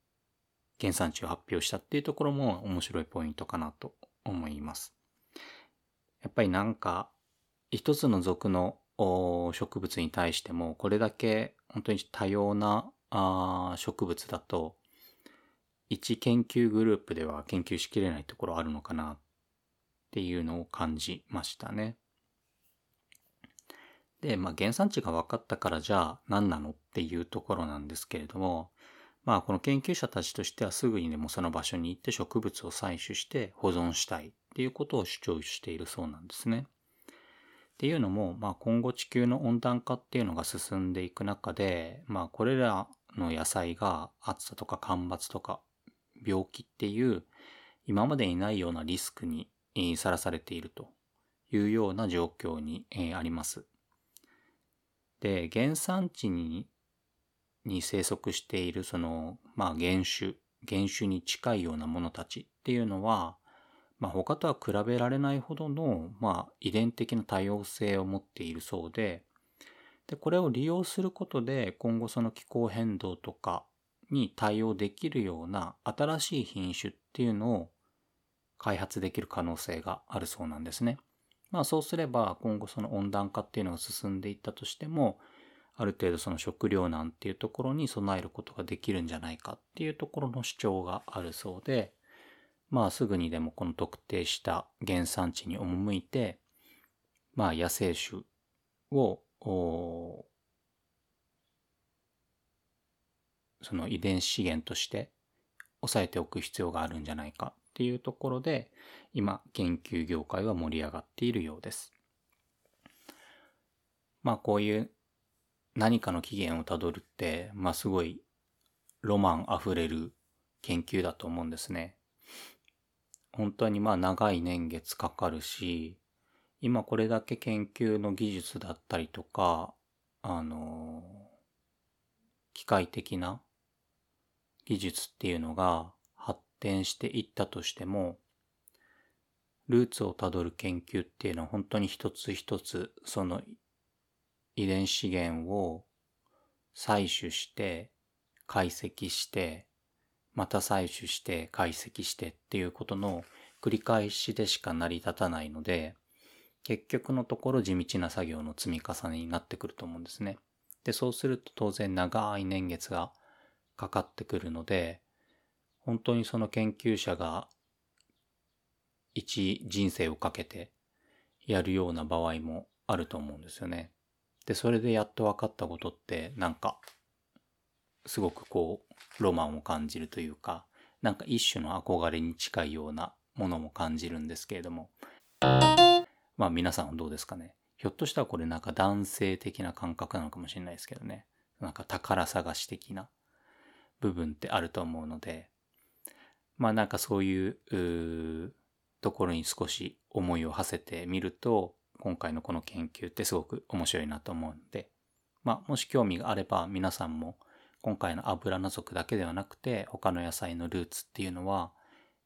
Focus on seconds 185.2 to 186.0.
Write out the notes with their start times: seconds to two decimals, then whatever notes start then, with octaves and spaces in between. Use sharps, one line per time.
185.42 C2
185.61 D#4
185.77 F4